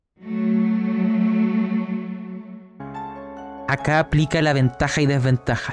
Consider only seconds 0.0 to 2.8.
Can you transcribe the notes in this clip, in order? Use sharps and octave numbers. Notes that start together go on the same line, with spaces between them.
F#3 A3